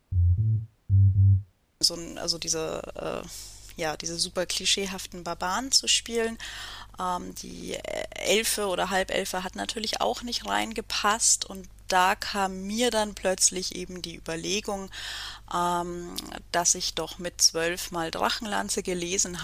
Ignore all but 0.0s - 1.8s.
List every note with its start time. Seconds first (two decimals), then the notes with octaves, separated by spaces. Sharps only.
0.12 F2
0.38 A2
0.89 G2
1.15 G2